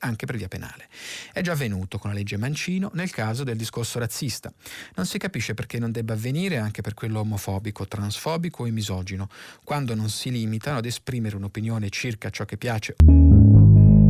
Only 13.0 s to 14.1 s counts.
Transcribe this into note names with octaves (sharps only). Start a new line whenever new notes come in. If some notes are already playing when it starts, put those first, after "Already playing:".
Already playing: D#2
C#4
G#2
G#1
G#3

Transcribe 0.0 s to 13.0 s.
anche per via penale. È già avvenuto con la legge Mancino nel caso del discorso razzista. Non si capisce perché non debba avvenire anche per quello omofobico, transfobico e misogino, quando non si limitano ad esprimere un'opinione circa ciò che piace